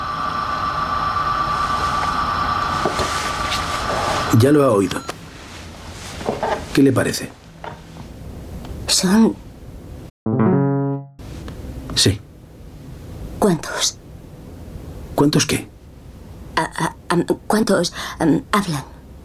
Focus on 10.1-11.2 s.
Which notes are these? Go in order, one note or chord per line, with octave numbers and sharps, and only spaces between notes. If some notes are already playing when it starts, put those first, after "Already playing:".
A2
C3
A2
F#3
C#3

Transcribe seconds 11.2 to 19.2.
Sí. ¿Cuántos? ¿Cuántos qué? A- a- am- ¿Cuántos hablan?